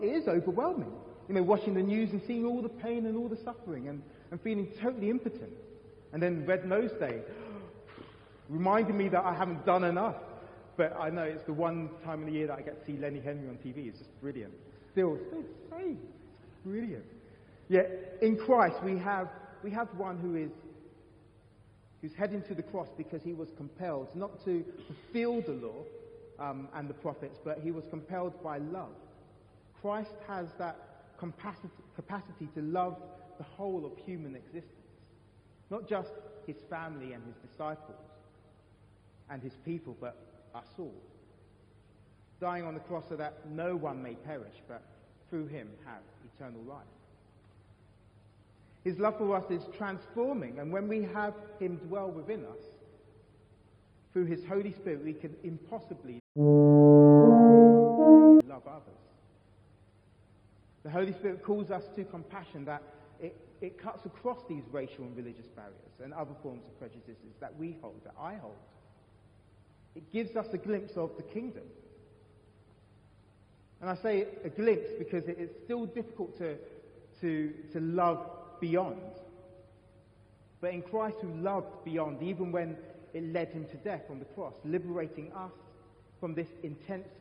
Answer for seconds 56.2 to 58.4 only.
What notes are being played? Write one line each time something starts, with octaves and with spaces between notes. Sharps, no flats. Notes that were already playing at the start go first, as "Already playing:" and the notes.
D3
A#3
D#4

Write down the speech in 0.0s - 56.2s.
is overwhelming. You know, watching the news and seeing all the pain and all the suffering and, and feeling totally impotent. And then Red Nose Day, reminded me that I haven't done enough. But I know it's the one time in the year that I get to see Lenny Henry on TV. It's just brilliant. Still, still same. It's brilliant. Yet in Christ we have we have one who is who's heading to the cross because he was compelled not to fulfill the law um, and the prophets, but he was compelled by love. Christ has that capacity, capacity to love the whole of human existence, not just his family and his disciples and his people, but us all. Dying on the cross so that no one may perish, but through him have eternal life. His love for us is transforming, and when we have him dwell within us, through his Holy Spirit, we can impossibly